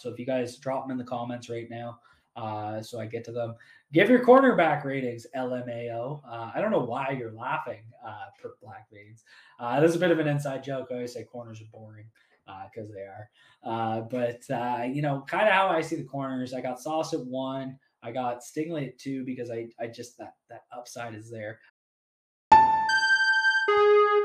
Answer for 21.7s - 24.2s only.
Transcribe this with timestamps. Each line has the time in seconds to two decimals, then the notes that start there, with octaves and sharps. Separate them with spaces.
22.52 A5
22.89 G6
23.68 G#4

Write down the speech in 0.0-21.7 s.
So if you guys drop them in the comments right now, uh, so I get to them. Give your cornerback ratings, LMAO. Uh, I don't know why you're laughing, uh, per black ratings. Uh, this is a bit of an inside joke. I always say corners are boring because uh, they are. Uh, but, uh, you know, kind of how I see the corners. I got Sauce at one. I got Stingley at two because I, I just, that, that upside is there.